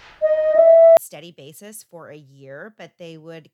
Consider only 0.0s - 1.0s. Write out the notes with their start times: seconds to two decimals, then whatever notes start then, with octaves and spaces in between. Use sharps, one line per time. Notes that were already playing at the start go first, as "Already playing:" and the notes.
0.22 D#5
0.56 E5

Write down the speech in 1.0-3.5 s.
steady basis for a year, but they would